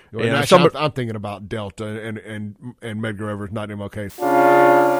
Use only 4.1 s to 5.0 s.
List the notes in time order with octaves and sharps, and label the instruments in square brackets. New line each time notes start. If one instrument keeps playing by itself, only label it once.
[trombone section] C#3 D4 F4